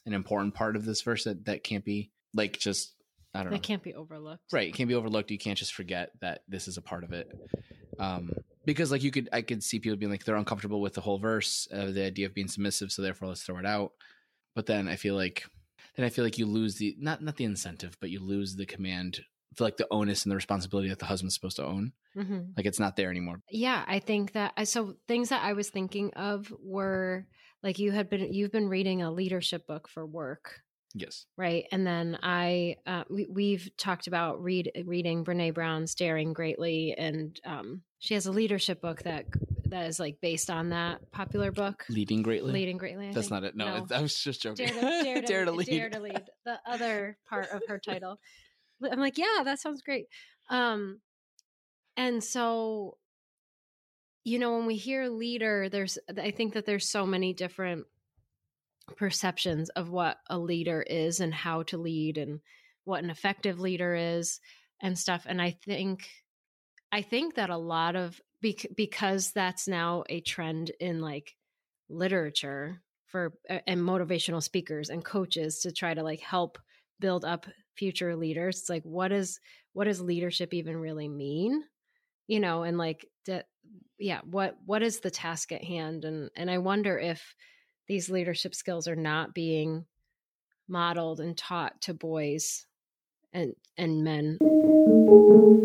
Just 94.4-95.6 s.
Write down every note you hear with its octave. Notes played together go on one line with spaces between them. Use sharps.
D#4
D#4
A3
G#4
A3